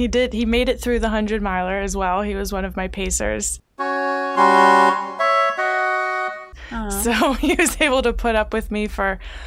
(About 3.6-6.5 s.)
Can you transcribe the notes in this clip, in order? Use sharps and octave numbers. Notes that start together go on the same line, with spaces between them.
C#4 F#4 C#5
G3 C#4 F#4 C6
C#5 E5
F#4 D#5 F#5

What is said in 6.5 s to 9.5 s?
Uh-huh. so he was able to put up with me for